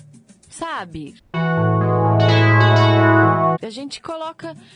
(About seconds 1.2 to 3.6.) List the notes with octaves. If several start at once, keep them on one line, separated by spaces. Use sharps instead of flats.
E3 F#4
A2
G#3
A2
F#4
G#3 E4
A2
F#4
A2 F#4
G#3
E3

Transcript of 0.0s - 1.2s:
Sabe?